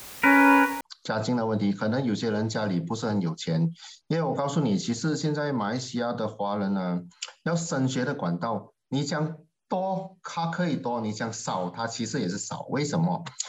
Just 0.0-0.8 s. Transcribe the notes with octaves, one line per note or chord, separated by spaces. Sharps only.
C#4 A#4 B4